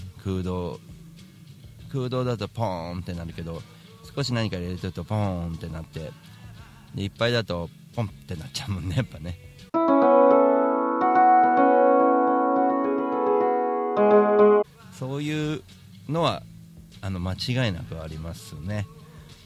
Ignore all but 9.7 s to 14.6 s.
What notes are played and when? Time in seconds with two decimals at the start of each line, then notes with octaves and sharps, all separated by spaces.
9.74 E4
9.88 C#4
10.02 B3
10.30 A4
11.01 F#4
11.15 F#4
11.43 B3
11.57 C#4
12.00 E4
12.27 C#4
12.56 F#4
12.70 F#4
12.84 G#4
12.98 B4
13.12 A4
13.26 G#4
13.40 F#4
13.97 G#3
14.10 G#3
14.39 G#3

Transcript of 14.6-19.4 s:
そういうのはあの間違いなくありますね。